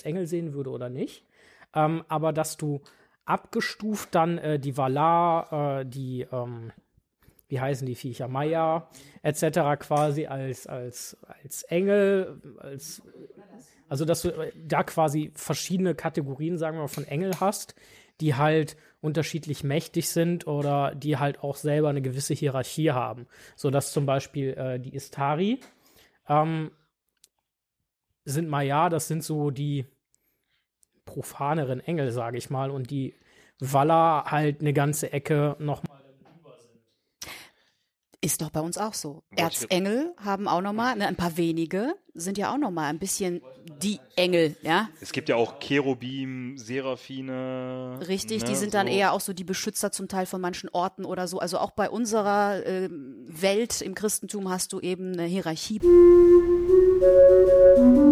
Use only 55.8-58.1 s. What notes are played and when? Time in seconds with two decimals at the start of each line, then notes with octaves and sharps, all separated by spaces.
55.83 F4
56.68 F#4
57.01 C#5
57.28 F#4
57.46 C#5
57.76 B3
57.95 D4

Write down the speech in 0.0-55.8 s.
Engel sehen würde oder nicht, ähm, aber dass du abgestuft dann äh, die Valar, äh, die, ähm, wie heißen die Viecher, Maya etc. quasi als, als, als Engel, als also, dass du da quasi verschiedene Kategorien, sagen wir mal, von Engel hast, die halt unterschiedlich mächtig sind oder die halt auch selber eine gewisse Hierarchie haben. So dass zum Beispiel äh, die Istari ähm, sind Maya, das sind so die profaneren Engel, sage ich mal, und die Valar halt eine ganze Ecke noch Ist doch bei uns auch so. Erzengel haben auch nochmal, ne, ein paar wenige sind ja auch nochmal ein bisschen die Engel, ja. Es gibt ja auch Cherubim, Seraphine. Richtig, ne, die sind dann so. eher auch so die Beschützer zum Teil von manchen Orten oder so. Also auch bei unserer ähm, Welt im Christentum hast du eben eine Hierarchie